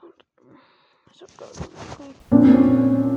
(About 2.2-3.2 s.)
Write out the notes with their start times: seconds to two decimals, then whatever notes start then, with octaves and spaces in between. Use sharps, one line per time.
2.31 A#2 C4 D4
2.42 C4
2.47 A#2 C#4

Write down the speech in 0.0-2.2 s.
und äh, ich hab gerade ich